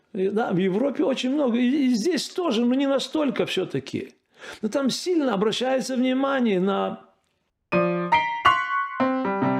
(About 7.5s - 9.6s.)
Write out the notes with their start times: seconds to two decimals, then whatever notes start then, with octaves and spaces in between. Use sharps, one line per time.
7.72 F3 D5 D#7
8.12 A#5 B6 C7 D7 G7
8.45 C6 C#6 F#6 B6 F7
9.00 C4
9.25 G3
9.42 C3 G3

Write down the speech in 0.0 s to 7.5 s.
Да, в Европе очень много. И здесь тоже, но не настолько все-таки. Но там сильно обращается внимание на,